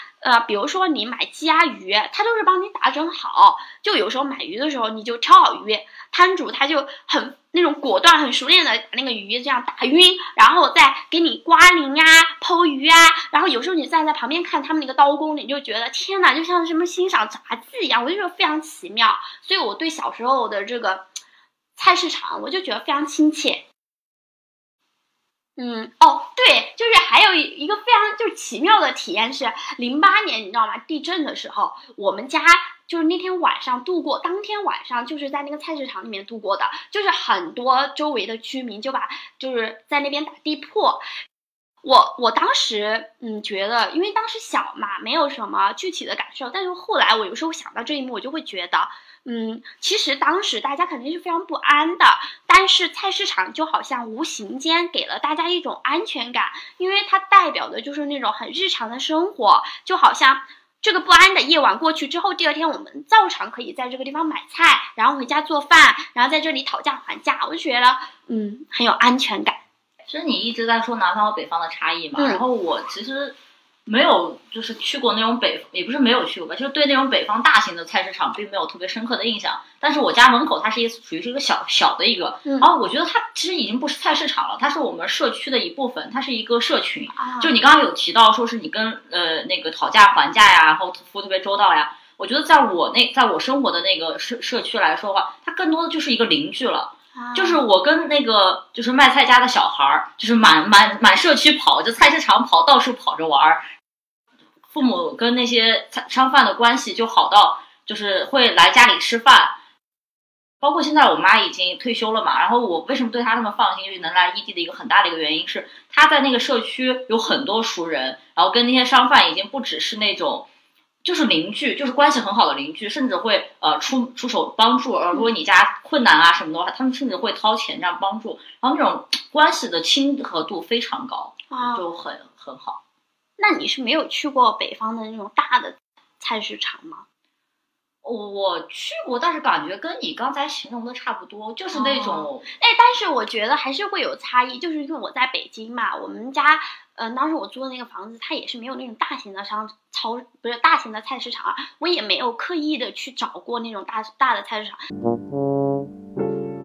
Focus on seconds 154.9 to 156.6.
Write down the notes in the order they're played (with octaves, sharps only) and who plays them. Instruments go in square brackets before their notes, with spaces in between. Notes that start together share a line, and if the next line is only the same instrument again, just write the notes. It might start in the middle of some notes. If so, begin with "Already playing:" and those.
Already playing: [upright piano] G2 D3 A3 D4 F4
[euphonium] A#2
C#3
[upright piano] C#3 G3 C#4 F4 A4